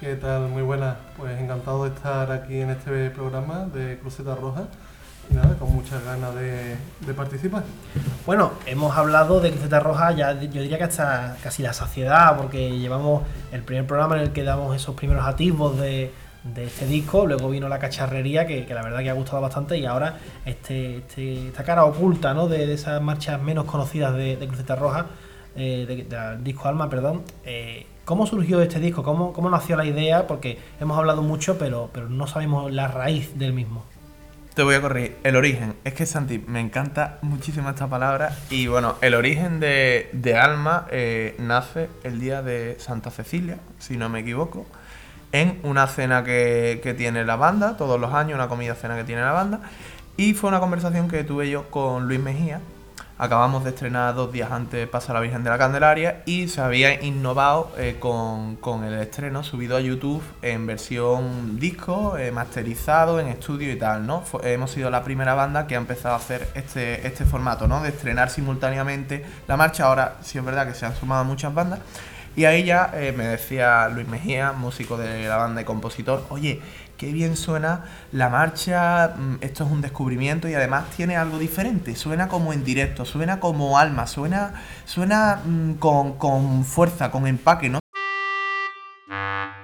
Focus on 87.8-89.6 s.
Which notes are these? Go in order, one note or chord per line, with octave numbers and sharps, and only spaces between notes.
G4
G2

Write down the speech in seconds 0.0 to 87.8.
¿Qué tal? Muy buena. Pues encantado de estar aquí en este programa de Cruceta Roja. Y nada, con muchas ganas de, participar. Bueno, hemos hablado de Cruceta Roja ya yo diría que hasta casi la saciedad, porque llevamos el primer programa en el que damos esos primeros atisbos de, de este disco, luego vino la cacharrería, que, la verdad que ha gustado bastante, y ahora este, este esta cara oculta ¿no? de, esas marchas menos conocidas de, de Cruceta Roja, eh, del disco Alma, perdón. Eh, ¿Cómo surgió este disco? ¿Cómo, ¿Cómo nació la idea? Porque hemos hablado mucho, pero, pero no sabemos la raíz del mismo. Te voy a corregir. El origen. Es que Santi, me encanta muchísimo esta palabra. Y bueno, el origen de, de Alma eh, nace el día de Santa Cecilia, si no me equivoco en una cena que, tiene la banda, todos los años, una comida cena que tiene la banda. Y fue una conversación que tuve yo con Luis Mejía. Acabamos de estrenar dos días antes Pasa la Virgen de la Candelaria y se había innovado eh, con, el estreno subido a YouTube en versión disco, eh, masterizado, en estudio y tal, ¿no? hemos sido la primera banda que ha empezado a hacer este, este formato, ¿no? De estrenar simultáneamente la marcha. Ahora sí es verdad que se han sumado muchas bandas. Y ahí ya eh, me decía Luis Mejía, músico de la banda y compositor, oye, qué bien suena la marcha, mm, esto es un descubrimiento y además tiene algo diferente, suena como en directo, suena como alma, suena, suena mm, con, fuerza, con empaque, no